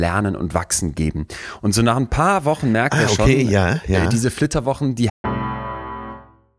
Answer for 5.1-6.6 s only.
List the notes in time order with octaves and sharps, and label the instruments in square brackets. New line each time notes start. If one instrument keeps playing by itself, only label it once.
[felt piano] C2 A2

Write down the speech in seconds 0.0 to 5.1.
Lernen und Wachsen geben. Und so nach ein paar Wochen merkt Ah, er schon, okay, ja, ja. äh, diese Flitterwochen, die